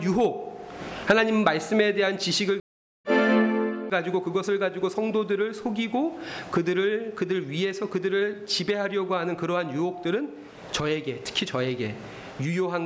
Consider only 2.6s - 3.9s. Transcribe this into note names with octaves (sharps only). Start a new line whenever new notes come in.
A3 C4 F4 A4 D5